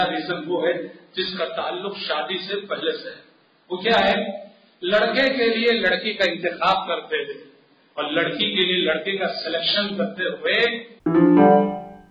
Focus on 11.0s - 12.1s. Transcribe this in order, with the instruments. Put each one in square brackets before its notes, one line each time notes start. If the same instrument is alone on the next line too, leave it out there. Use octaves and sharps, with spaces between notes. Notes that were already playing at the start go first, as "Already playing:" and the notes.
[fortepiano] E3
[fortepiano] F3 [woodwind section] D4
[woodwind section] D3 [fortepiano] G3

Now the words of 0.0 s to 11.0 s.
रीजन वो है जिसका ताल्लुक शादी से पहले से है। वो क्या है? लड़के के लिए लड़की का इंतखाब करते हुए। और लड़की के लिए लड़के का सिलेक्शन करते हुए